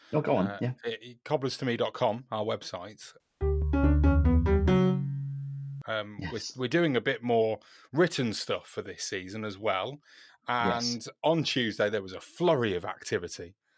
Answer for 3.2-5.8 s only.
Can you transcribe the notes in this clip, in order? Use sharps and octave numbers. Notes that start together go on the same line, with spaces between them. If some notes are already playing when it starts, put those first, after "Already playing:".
D2 G4
D2
C#4
D2 D4
E2 C#4
E2 B3
E2 G3
C#3 F#3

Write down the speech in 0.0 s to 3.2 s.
oh go on, Uh, yeah, it- cobblerstome.com, our website.